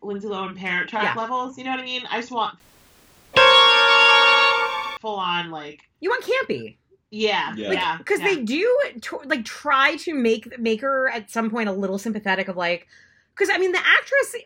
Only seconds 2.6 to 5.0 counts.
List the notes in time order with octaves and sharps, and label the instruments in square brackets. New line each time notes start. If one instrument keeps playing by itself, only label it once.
[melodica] A#4 [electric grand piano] C5 E7 [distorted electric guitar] C#5 [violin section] A5 C#6 D6